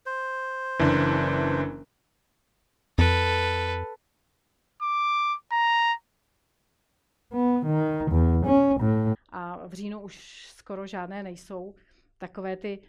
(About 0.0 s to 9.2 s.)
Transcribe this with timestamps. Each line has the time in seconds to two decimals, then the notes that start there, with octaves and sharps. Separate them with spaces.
0.06 C5
0.80 F#1 E3 D4
2.98 F2 A4 B4
4.82 D6
5.52 A#5
7.33 B3
7.66 D#3
8.11 E2
8.46 C#4
8.81 A2